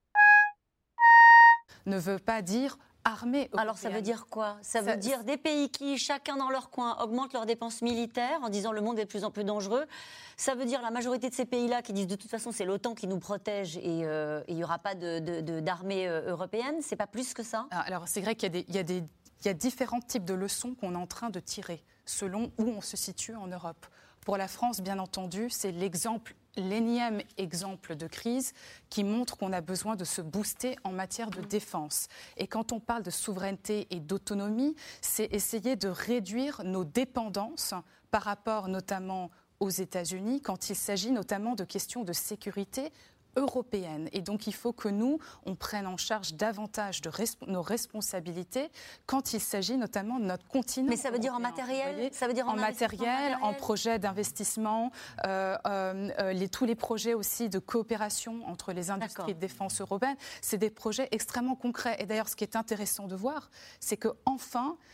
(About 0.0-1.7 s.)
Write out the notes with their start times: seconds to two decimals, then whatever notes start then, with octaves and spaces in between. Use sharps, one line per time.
0.17 G#5
1.01 A#5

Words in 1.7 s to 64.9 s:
ne veut pas dire armée Alors ça veut dire quoi? Ça veut dire des pays qui, chacun dans leur coin, augmentent leurs dépenses militaires en disant le monde est de plus en plus dangereux. Ça veut dire la majorité de ces pays-là qui disent de toute façon c'est l'OTAN qui nous protège et euh, il n'y aura pas d'armée euh, européenne. C'est pas plus que ça? Ah, Alors c'est vrai qu'il y, y a différents types de leçons qu'on est en train de tirer selon où on se situe en Europe. Pour la France, bien entendu, c'est l'exemple l'énième exemple de crise qui montre qu'on a besoin de se booster en matière de défense. Et quand on parle de souveraineté et d'autonomie, c'est essayer de réduire nos dépendances par rapport notamment aux États-Unis quand il s'agit notamment de questions de sécurité européenne. Et donc, il faut que nous, on prenne en charge davantage de nos responsabilités quand il s'agit notamment de notre continent. Mais ça veut dire en matériel Ça veut dire en, matériel, en projet d'investissement, euh, euh, euh, les, tous les projets aussi de coopération entre les industries de défense européennes. C'est des projets extrêmement concrets. Et d'ailleurs, ce qui est intéressant de voir, c'est que enfin,